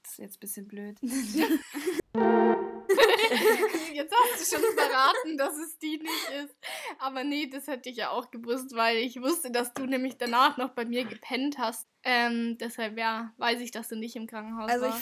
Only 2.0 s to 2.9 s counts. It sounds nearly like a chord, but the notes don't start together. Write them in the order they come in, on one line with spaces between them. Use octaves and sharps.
A3 A#4 G4 F4